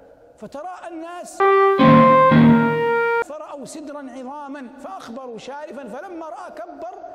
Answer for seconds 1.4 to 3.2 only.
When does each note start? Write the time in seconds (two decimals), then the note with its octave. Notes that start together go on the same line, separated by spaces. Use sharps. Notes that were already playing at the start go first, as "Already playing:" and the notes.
Already playing: G4
1.79 D#3 A#3 C#4 C5
2.31 D#3 A#3 C#4 A#4